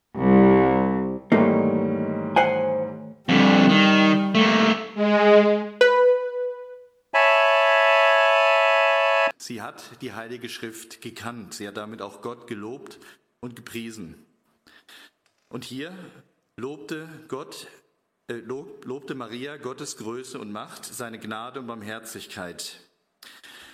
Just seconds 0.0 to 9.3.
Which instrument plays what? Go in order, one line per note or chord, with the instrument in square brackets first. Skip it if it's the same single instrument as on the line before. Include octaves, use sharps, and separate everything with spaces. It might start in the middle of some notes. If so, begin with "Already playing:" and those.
[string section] C2
[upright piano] E2 G#2 G3 [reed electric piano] D#3 A3 C#5 [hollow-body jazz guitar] A#3 D#4
[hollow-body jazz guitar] C5 F#5 G#5
[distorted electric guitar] F2 D3 [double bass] G3
[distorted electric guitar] D#3
A3 A#3
[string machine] G#3
[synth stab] B4
[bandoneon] C#5 E5 G#5 A5 B5